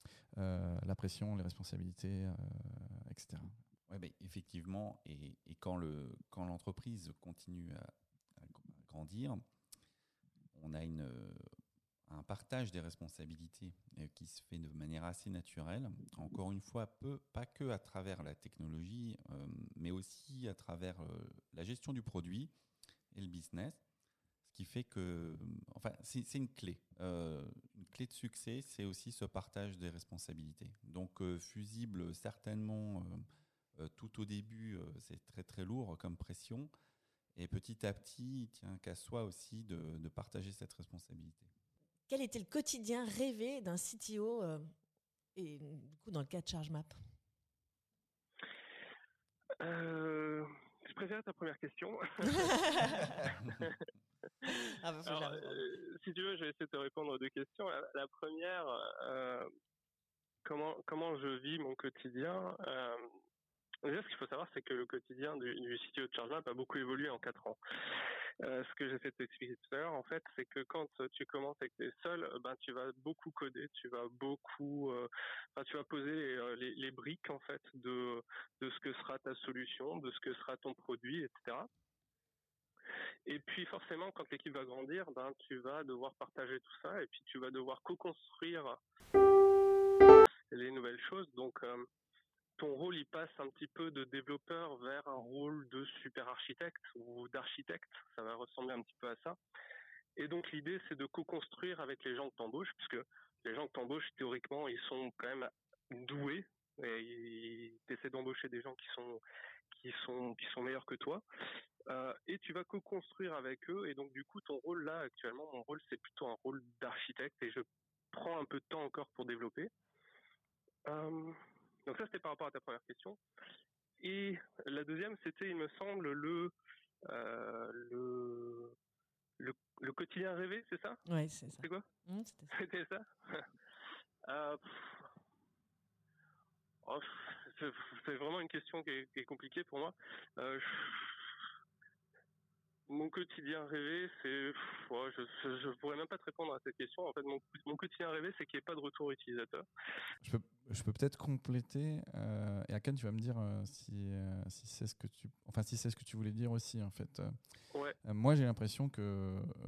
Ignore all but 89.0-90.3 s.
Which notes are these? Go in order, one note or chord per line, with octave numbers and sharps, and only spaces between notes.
G4
G4
A4